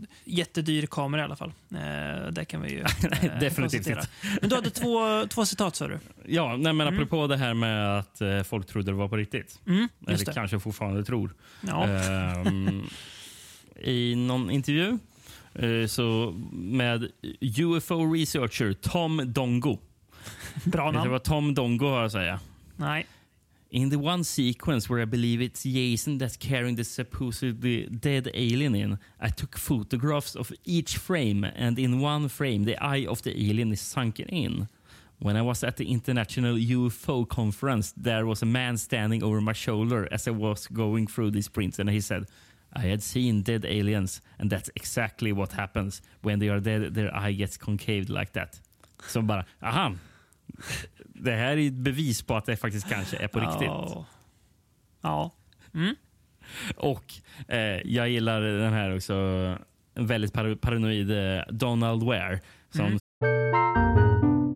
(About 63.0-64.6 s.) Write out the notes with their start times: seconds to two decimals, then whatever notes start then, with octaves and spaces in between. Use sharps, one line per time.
63.21 B2 A4 D5 G6 C#7
63.52 F4 A#5 C6 E6 C7
63.75 A#1 F2 A#3 G4 A#5 G6
63.94 F#2 A2 G#4 A#5 F#6
64.22 C3 B3 D4